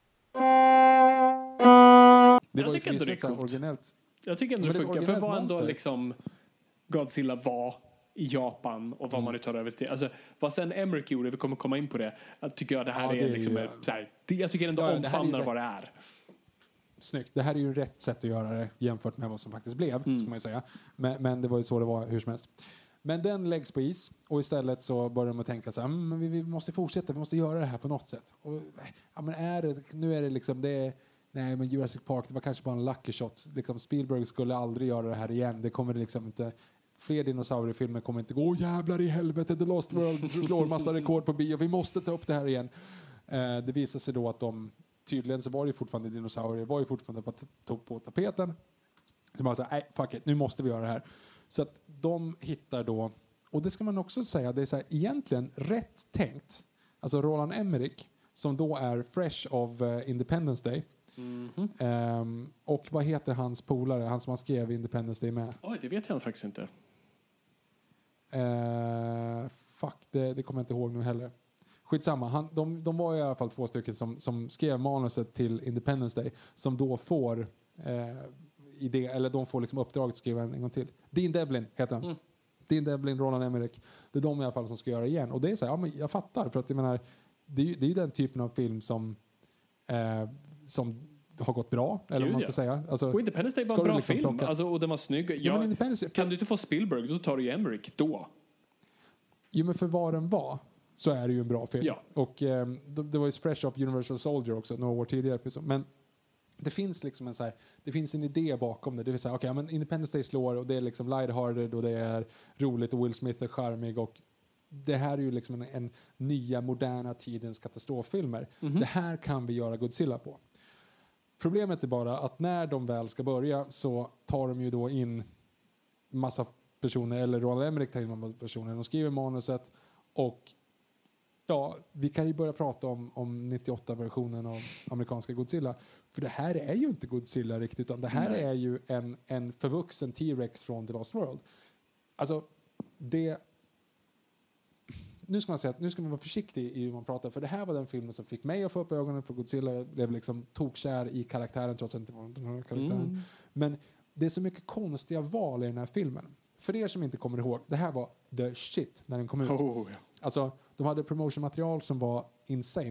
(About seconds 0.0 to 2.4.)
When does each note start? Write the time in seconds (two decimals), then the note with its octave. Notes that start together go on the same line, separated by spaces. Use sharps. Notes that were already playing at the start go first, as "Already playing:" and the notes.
0.38 C4
1.61 B3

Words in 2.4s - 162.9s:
Det Jag var ju tycker ändå det är coolt. originellt. Jag tycker ändå det det funkar. För vad ändå liksom Godzilla var i Japan och vad Mm. man nu tar över till. Alltså, vad sen Emmerich gjorde, vi kommer komma in på det, jag tycker jag det här Ja, är, det är liksom, ju- så här, jag tycker ändå Ja, ju omfamnar vad det är. Snyggt. Det här är ju rätt sätt att göra det jämfört med vad som faktiskt blev. Mm. Ska man säga. Men, men det var ju så det var hur som helst. Men den läggs på is och istället så börjar de att tänka så här, "Mm, vi, vi måste fortsätta, vi måste göra det här på något sätt. Och, ja, men är det, nu är det liksom, det är, nej men Jurassic Park, det var kanske bara en lucky shot. Liksom, Spielberg skulle aldrig göra det här igen. Det kommer liksom inte, fler dinosauriefilmer kommer inte gå, åh jävlar i helvete, The Lost World slår massa rekord på bio, vi måste ta upp det här igen. Eh, det visar sig då att de, tydligen så var det ju fortfarande dinosaurier, var ju fortfarande på, på, tapeten. Så så här, nej fuck it, nu måste vi göra det här. Så att de hittar då, och det ska man också säga, det är så här, egentligen rätt tänkt. Alltså Roland Emmerich, som då är fresh of eh, Independence Day. Ehm, och vad heter hans polare, han som han skrev Independence Day med? Oj, det vet jag faktiskt inte. Eh, fuck, det, det kommer jag inte ihåg nu heller. Skitsamma, han, de, de var i alla fall två stycken som, som skrev manuset till Independence Day som då får eh, idé, eller de får liksom uppdraget att skriva den en gång till. Dean Devlin heter han. Dean Devlin, Roland Emmerich. Det är de i alla fall som ska göra igen. Och det är så här, ja, men jag fattar. För att jag menar, det är ju det är den typen av film som, eh, som har gått bra. Eller vad man ja. ska säga. Alltså, Och Independence Day var en bra liksom film. Alltså, och den var snygg. Ja, Jag, men Independence- kan du inte få Spielberg, då tar du ju Emmerich då. Jo, men för vad den var så är det ju en bra film. Ja. Och eh, det, var ju Fresh Up Universal Soldier också, några år tidigare. Men det finns liksom en så här, det finns en idé bakom det. Det vill säga, okej, ja, men Independence Day slår och det är liksom lighthearted och det är roligt och Will Smith är charmig och det här är ju liksom en, en nya moderna tidens katastroffilmer. Det här kan vi göra Godzilla på. Problemet är bara att när de väl ska börja så tar de ju då in massa personer, eller Roland Emmerich tar in massa personer. De skriver manuset och ja, vi kan ju börja prata om, om 98-versionen av amerikanska Godzilla. För det här är ju inte Godzilla riktigt, utan det här Nej. är ju en, en förvuxen T-Rex från The Lost World. Alltså, det... Nu ska man säga att nu ska man vara försiktig i hur man pratar, för det här var den filmen som fick mig att få upp ögonen för Godzilla. Jag blev liksom tokkär i karaktären trots att det inte var den här karaktären. Men det är så mycket konstiga val i den här filmen. För er som inte kommer ihåg, det här var the shit när den kom ut. Oh, ja. Alltså, de hade promotionmaterial som var insane.